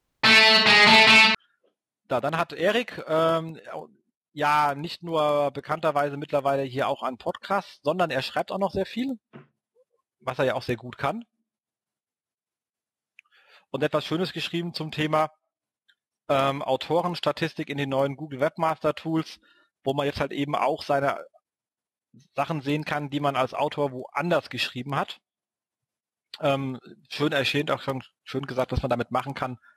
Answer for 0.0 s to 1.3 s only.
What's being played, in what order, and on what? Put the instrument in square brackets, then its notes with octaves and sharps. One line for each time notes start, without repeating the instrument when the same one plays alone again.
[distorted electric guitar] A3
G#3
A3
A3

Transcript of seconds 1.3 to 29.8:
Da, dann hat Erik ähm, ja nicht nur bekannterweise mittlerweile hier auch einen Podcast, sondern er schreibt auch noch sehr viel, was er ja auch sehr gut kann. Und etwas Schönes geschrieben zum Thema ähm, Autorenstatistik in den neuen Google Webmaster Tools, wo man jetzt halt eben auch seine Sachen sehen kann, die man als Autor woanders geschrieben hat. Ähm, schön erschienen, auch schon schön gesagt, was man damit machen kann,